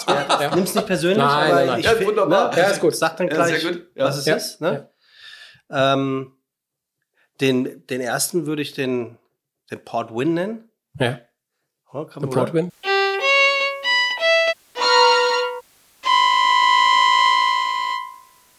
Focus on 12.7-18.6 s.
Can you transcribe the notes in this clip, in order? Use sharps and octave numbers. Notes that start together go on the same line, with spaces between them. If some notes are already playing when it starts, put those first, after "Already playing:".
G4
C#5
B5
E5
B4 A#5 C#6 F6
B5 C6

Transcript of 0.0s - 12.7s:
Gut. ja. Nimm's nicht persönlich, Nein, aber nein, nein. ich Ja, wunderbar. Ne? Ja, ist gut. Sag dann Ja, gleich, sehr gut. Ja. was es Ja. ist. Ne? Ähm, den, den ersten würde ich den, den Port Win nennen. Ja. Oh, man- Portwin,